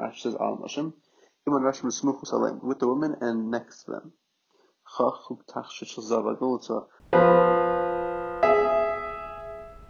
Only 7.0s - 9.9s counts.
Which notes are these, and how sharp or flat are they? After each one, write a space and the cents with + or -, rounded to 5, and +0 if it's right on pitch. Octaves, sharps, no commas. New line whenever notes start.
F3 +0 B4 -5
G#4 +0 E5 +5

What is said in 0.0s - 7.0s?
Rashi says Al Hashem with the woman and next to them. It's an